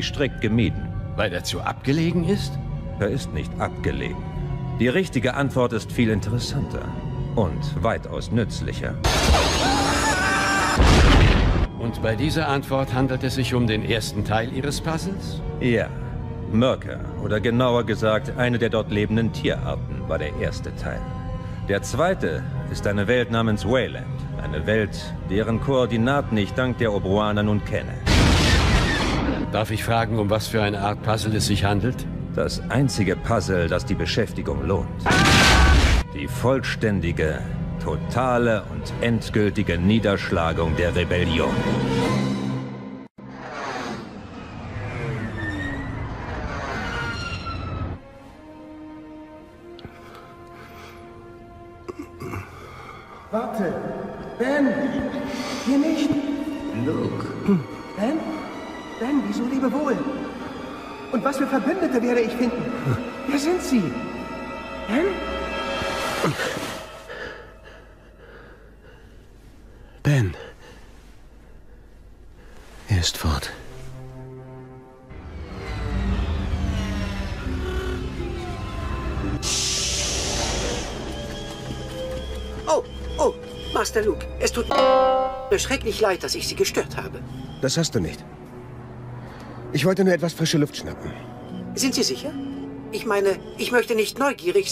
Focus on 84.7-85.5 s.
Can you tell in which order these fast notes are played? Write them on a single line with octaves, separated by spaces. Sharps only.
C#4 G3 C4